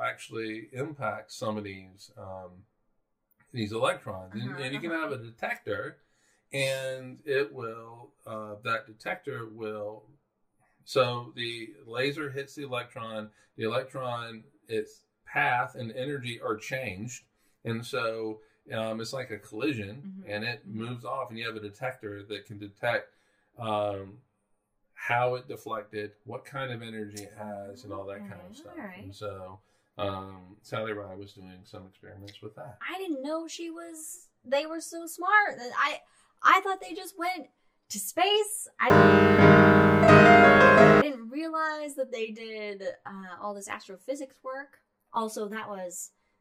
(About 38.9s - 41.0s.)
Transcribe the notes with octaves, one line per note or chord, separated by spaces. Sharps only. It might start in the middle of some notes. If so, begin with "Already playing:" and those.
Already playing: G2 D#3 G#3 D5
G2 D#3 G#3
E5
G2 D#3 G#3 D#5
F5
C#5
C5
D#3 G#3 E5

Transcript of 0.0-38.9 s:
actually impact some of these, um, these electrons. And, Uh-huh, and you can uh-huh. have a detector, and it will, uh, that detector will. So the laser hits the electron. The electron, its path and energy are changed, and so um, it's like a collision, Mhm. and it moves off, and you have a detector that can detect um, how it deflected, what kind of energy it has, and all that kind of stuff. alright. And so um, Sally Ride was doing some experiments with that. I didn't know she was. They were so smart. I I thought they just went to space. I